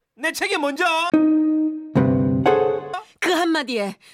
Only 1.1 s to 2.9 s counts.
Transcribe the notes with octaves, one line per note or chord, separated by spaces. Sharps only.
D#4
D2 G2 C3 B4
G#4 A4 C5 C#5 F#5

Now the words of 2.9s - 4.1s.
그 한마디에